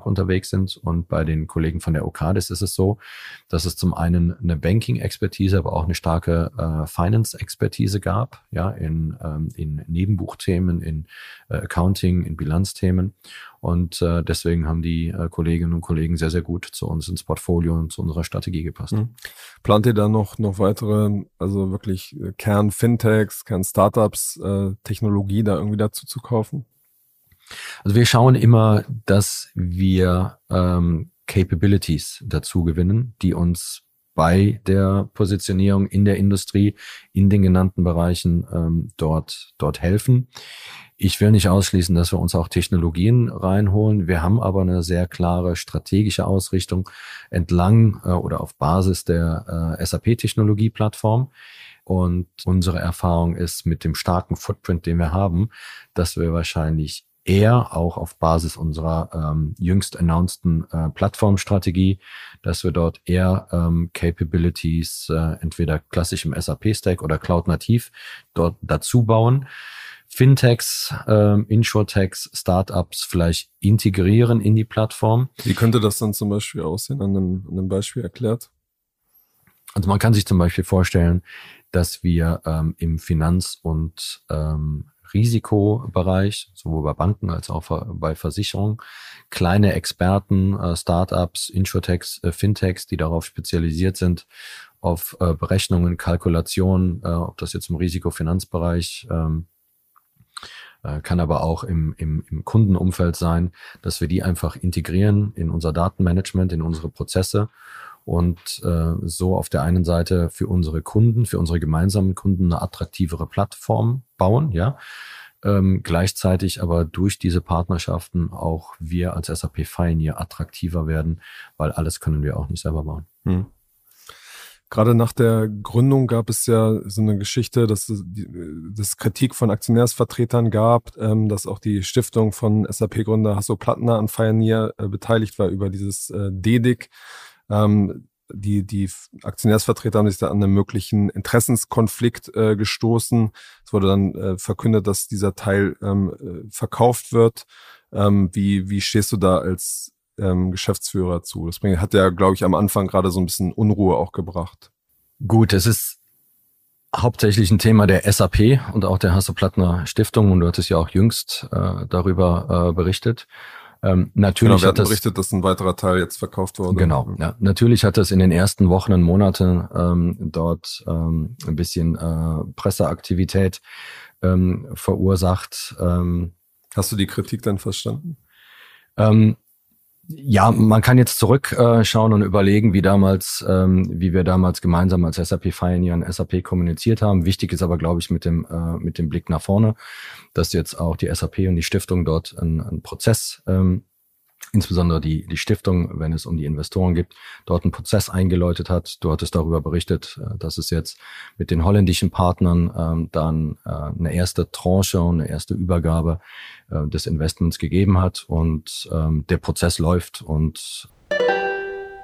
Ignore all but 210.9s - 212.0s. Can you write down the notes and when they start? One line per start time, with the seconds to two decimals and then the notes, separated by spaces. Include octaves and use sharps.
211.11 D5
211.20 B4
211.28 G4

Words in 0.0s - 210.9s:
unterwegs sind. Und bei den Kollegen von der Ocadis ist es so, dass es zum einen eine Banking-Expertise, aber auch eine starke äh, Finance-Expertise gab, ja, in, ähm, in Nebenbuchthemen, in äh, Accounting, in Bilanzthemen. Und äh, deswegen haben die äh, Kolleginnen und Kollegen sehr, sehr gut zu uns ins Portfolio und zu unserer Strategie gepasst. Mhm. Plant ihr da noch, noch weitere, also wirklich äh, Kern-Fintechs, Kern-Startups, äh, Technologie da irgendwie dazu zu kaufen? Also wir schauen immer, dass wir ähm, Capabilities dazu gewinnen, die uns bei der Positionierung in der Industrie, in den genannten Bereichen ähm, dort, dort helfen. Ich will nicht ausschließen, dass wir uns auch Technologien reinholen. Wir haben aber eine sehr klare strategische Ausrichtung entlang äh, oder auf Basis der äh, SAP-Technologie-Plattform. Und unsere Erfahrung ist mit dem starken Footprint, den wir haben, dass wir wahrscheinlich eher auch auf Basis unserer ähm, jüngst announceden äh, Plattformstrategie, dass wir dort eher ähm, Capabilities äh, entweder klassisch im SAP-Stack oder Cloud-nativ dort dazu bauen. Fintechs, ähm, Insurtechs, Startups vielleicht integrieren in die Plattform. Wie könnte das dann zum Beispiel aussehen, an einem, an einem Beispiel erklärt? Also man kann sich zum Beispiel vorstellen, dass wir ähm, im Finanz- und ähm, Risikobereich, sowohl bei Banken als auch bei Versicherungen, kleine Experten, äh, Startups, Insurtechs, äh, Fintechs, die darauf spezialisiert sind, auf äh, Berechnungen, Kalkulationen, ob das jetzt im Risikofinanzbereich ähm, äh, kann aber auch im, im, im Kundenumfeld sein, dass wir die einfach integrieren in unser Datenmanagement, in unsere Prozesse und äh, so auf der einen Seite für unsere Kunden, für unsere gemeinsamen Kunden eine attraktivere Plattform bauen, ja. Ähm, gleichzeitig aber durch diese Partnerschaften auch wir als SAP Pioneer attraktiver werden, weil alles können wir auch nicht selber bauen. Hm. Gerade nach der Gründung gab es ja so eine Geschichte, dass es Kritik von Aktionärsvertretern gab, ähm, dass auch die Stiftung von SAP-Gründer Hasso Plattner an Pioneer äh, beteiligt war über dieses äh, DEDIC. Ähm, die, die Aktionärsvertreter haben sich da an einen möglichen Interessenskonflikt äh, gestoßen. Es wurde dann äh, verkündet, dass dieser Teil ähm, äh, verkauft wird. Ähm, wie, wie stehst du da als ähm, Geschäftsführer zu. Das hat ja, glaube ich, am Anfang gerade so ein bisschen Unruhe auch gebracht. Gut, es ist hauptsächlich ein Thema der SAP und auch der Hasso-Plattner Stiftung und du hattest ja auch jüngst äh, darüber äh, berichtet. Ähm, natürlich genau, wir hat das, berichtet, dass ein weiterer Teil jetzt verkauft wurde. Genau, ja. Natürlich hat das in den ersten Wochen und Monaten ähm, dort ähm, ein bisschen äh, Presseaktivität ähm, verursacht. Ähm, Hast du die Kritik dann verstanden? Ähm, ja, man kann jetzt zurückschauen äh, und überlegen, wie damals, ähm, wie wir damals gemeinsam als SAP Pioneer und SAP kommuniziert haben. Wichtig ist aber, glaube ich, mit dem äh, mit dem Blick nach vorne, dass jetzt auch die SAP und die Stiftung dort einen, einen Prozess ähm, insbesondere die, die Stiftung, wenn es um die Investoren gibt, dort einen Prozess eingeläutet hat. Du hattest darüber berichtet, äh, dass es jetzt mit den holländischen Partnern ähm, dann äh, eine erste Tranche und eine erste Übergabe äh, des Investments gegeben hat und ähm, der Prozess läuft und